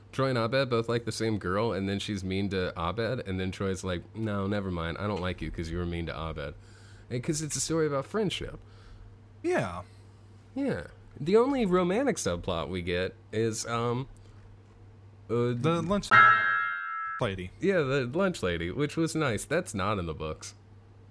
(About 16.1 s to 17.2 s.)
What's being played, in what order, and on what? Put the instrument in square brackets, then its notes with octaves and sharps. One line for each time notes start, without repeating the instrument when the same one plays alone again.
[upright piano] E6 F6 G6 G#6 A#6 C7